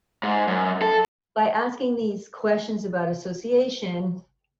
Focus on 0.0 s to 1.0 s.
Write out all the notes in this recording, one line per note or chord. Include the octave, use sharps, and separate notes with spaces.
G#2
F#2
A4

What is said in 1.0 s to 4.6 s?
By asking these questions about association,